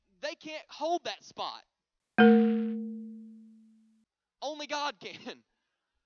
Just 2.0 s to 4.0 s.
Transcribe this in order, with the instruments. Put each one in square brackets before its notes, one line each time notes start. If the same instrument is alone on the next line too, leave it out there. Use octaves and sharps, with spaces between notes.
[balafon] A3 A#4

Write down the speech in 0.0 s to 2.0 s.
they can't hold that spot.